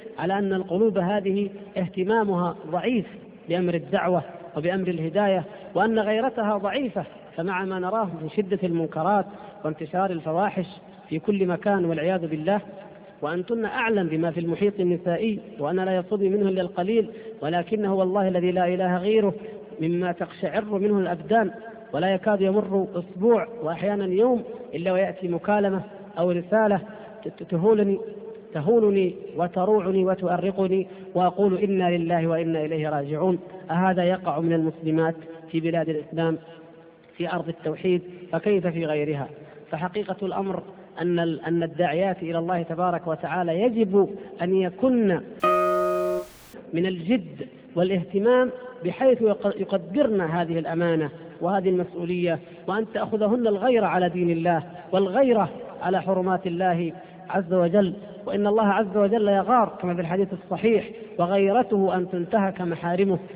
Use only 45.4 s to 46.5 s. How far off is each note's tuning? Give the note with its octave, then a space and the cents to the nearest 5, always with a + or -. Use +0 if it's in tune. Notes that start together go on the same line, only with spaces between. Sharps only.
F#3 -45 D#5 +0